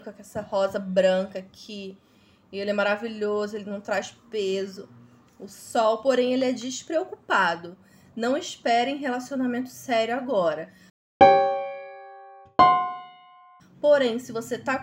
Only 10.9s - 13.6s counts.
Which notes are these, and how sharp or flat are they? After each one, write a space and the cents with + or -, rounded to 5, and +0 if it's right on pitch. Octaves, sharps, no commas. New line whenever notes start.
G4 +0 C#5 +0 G5 +0
F#5 -30 C6 +0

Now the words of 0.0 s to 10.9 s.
com essa rosa branca aqui. E ele é maravilhoso, ele não traz peso. O sol, porém, ele é despreocupado. Não esperem relacionamento sério agora.